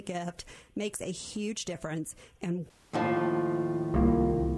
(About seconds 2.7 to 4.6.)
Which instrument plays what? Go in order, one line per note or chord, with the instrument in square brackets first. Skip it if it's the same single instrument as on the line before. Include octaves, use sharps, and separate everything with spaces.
[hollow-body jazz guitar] D#2 A2 F3 [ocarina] F4
[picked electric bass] C2 A#3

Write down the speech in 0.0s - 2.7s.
gift makes a huge difference. And